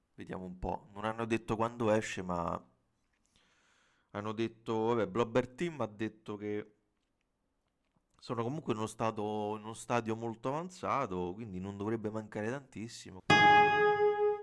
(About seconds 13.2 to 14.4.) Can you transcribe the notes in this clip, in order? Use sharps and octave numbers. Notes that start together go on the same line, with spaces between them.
G#4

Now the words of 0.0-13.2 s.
vediamo un po'. Non hanno detto quando esce, ma hanno detto, vabbè, Blobber Team ha detto che sono comunque in uno stato, in uno stadio molto avanzato, quindi non dovrebbe mancare tantissimo,